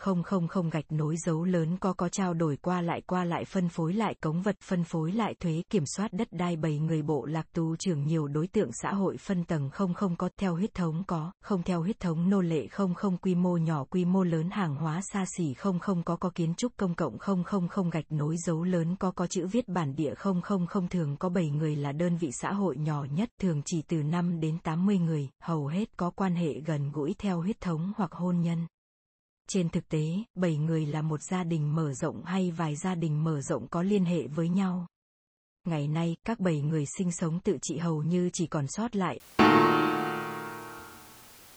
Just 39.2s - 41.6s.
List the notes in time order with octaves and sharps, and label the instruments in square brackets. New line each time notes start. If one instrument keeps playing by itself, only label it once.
[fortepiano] A#2 D#3 A3 F#4